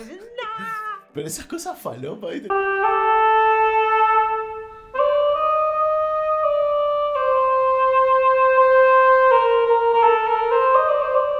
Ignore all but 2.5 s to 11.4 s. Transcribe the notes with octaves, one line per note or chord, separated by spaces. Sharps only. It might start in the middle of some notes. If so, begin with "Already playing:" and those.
Already playing: G4
A4
C5
D5
D#5
D#5
D5
C5
C5
A#4
A#4
A#4
A4
A#4
C5
D#5
D5
C5
D5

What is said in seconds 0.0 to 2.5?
¡No! pero esas cosas falopa, ¿viste?